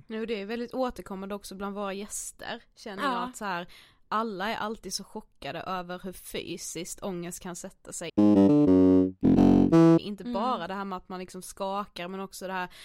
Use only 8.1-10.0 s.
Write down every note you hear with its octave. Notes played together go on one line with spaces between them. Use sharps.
G#2
G2
D3
F#2
F1
F#1
E3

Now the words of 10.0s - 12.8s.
Inte mm. bara det här med att man liksom skakar men också det här